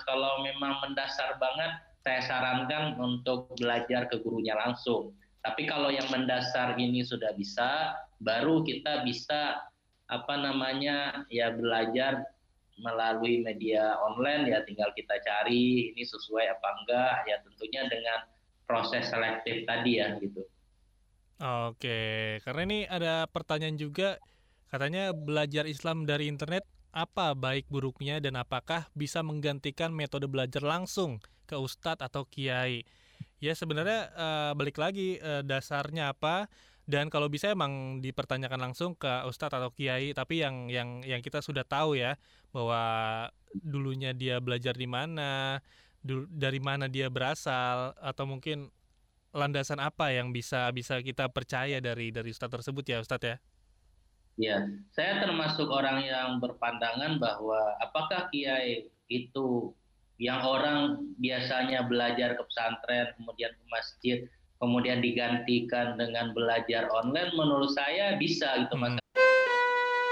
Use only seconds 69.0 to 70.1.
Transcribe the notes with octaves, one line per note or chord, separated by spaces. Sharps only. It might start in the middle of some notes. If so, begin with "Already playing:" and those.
C5
B4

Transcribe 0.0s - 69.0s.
Kalau memang mendasar banget saya sarankan untuk belajar ke gurunya langsung. Tapi kalau yang mendasar ini sudah bisa, baru kita bisa apa namanya ya belajar melalui media online ya tinggal kita cari ini sesuai apa enggak ya tentunya dengan proses selektif tadi ya gitu. Oke, karena ini ada pertanyaan juga, katanya belajar Islam dari internet apa baik buruknya dan apakah bisa menggantikan metode belajar langsung ke ustadz atau kiai? Ya sebenarnya uh, balik lagi uh, dasarnya apa dan kalau bisa emang dipertanyakan langsung ke ustadz atau kiai, tapi yang yang yang kita sudah tahu ya bahwa dulunya dia belajar di mana, dari mana dia berasal atau mungkin landasan apa yang bisa bisa kita percaya dari dari ustadz tersebut ya ustadz ya? Ya, saya termasuk orang yang berpandangan bahwa apakah kiai itu yang orang biasanya belajar ke pesantren kemudian ke masjid kemudian digantikan dengan belajar online menurut saya bisa gitu mas hmm.